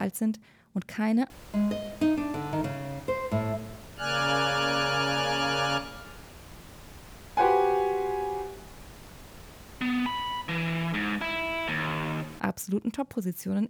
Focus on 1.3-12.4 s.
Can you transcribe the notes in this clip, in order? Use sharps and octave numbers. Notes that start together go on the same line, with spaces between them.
G#3
D#5
D#4
D4
D3
D#3
C#3
C5
A2
C#3 A#3 D5 G#5 F6 F#6
F#4 G4 B4 C5 F#5 G#5
B3
B5
E3
G#2
E4
D#2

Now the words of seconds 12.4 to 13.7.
absoluten Top-Positionen